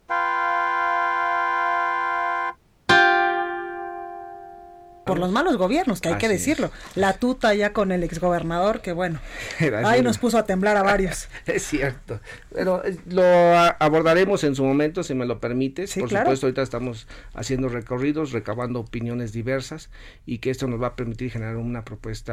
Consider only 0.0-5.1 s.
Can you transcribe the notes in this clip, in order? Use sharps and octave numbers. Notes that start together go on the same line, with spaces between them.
F4 B4 F5 G5
F4 G4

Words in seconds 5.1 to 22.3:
Y por los malos gobiernos, que hay que decirlo. La tuta ya con el exgobernador, que bueno, ahí nos puso a temblar a varios. es cierto, pero eh, lo abordaremos en su momento, si me lo permites. por supuesto, ahorita estamos haciendo recorridos, recabando opiniones diversas y que esto nos va a permitir generar una propuesta